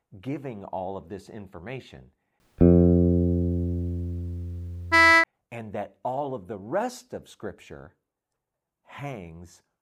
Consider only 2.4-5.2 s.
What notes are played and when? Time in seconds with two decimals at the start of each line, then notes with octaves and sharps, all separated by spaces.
2.61 F2
4.93 E4